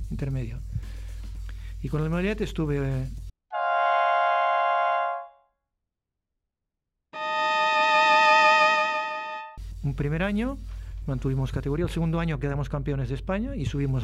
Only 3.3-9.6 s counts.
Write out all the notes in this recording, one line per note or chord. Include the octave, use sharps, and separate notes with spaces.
C#5 D#5 F5 F#5 G#5 C6
D#5 A5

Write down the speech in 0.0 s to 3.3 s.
intermedio. Y con el Mollet estuve eh,